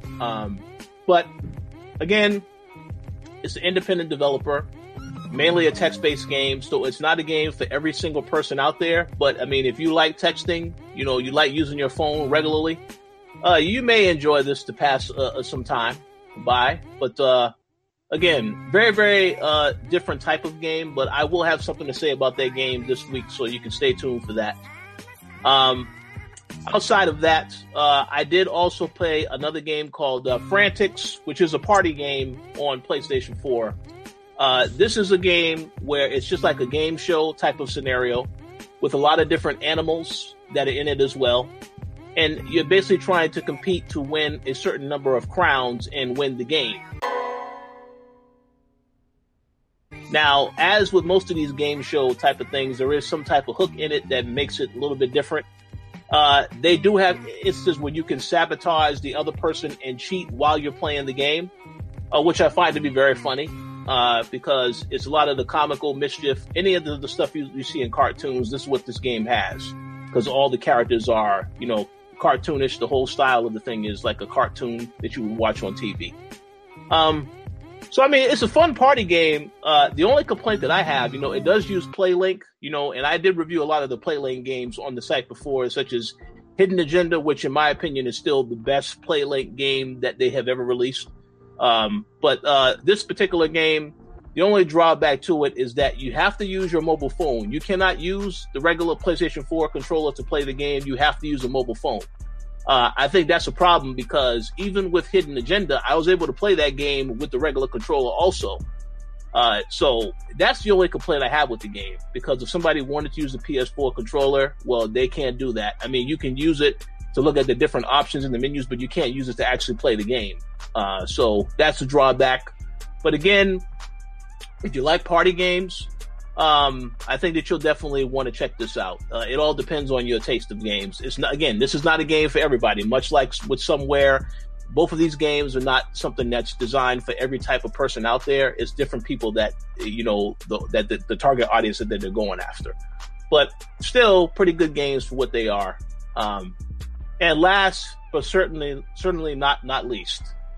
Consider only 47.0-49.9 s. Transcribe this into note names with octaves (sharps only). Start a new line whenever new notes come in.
C#3 B3 C6